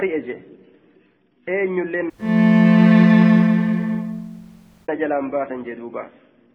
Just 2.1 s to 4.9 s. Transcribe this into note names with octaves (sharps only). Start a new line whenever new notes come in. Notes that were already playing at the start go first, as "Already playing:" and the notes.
F3 A3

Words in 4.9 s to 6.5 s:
na jalaan baatan jedhuuba